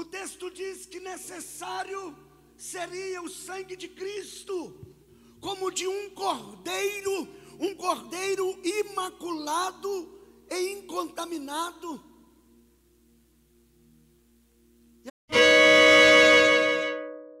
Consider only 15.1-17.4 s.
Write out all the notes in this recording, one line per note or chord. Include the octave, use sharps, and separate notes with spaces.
D#4 B4 C#5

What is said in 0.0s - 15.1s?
texto diz que necessário seria o sangue de Cristo, como de um cordeiro, um cordeiro imaculado e incontaminado. E